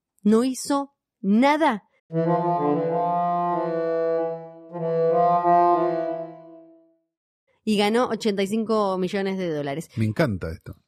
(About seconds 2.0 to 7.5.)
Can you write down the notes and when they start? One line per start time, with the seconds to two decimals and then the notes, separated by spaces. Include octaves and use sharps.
2.13 E3
2.24 F3
2.40 F3
2.56 D3
2.72 E3
2.87 F3
3.51 E3
4.72 F3
4.78 E3
5.09 F3
5.41 F3
5.73 E3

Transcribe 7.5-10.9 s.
y ganó 85 millones de dólares. Me encanta esto.